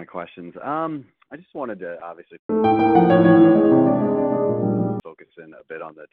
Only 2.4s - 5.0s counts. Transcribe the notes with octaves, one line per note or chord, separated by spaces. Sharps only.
A3
A2 G5
A#3 G5
F3 F#5
A2 C#5
E3 C#5
E3
G#3
C3
D4 D5
G#3
D4
G#3
A#2
G3
G3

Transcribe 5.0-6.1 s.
focus in a bit on the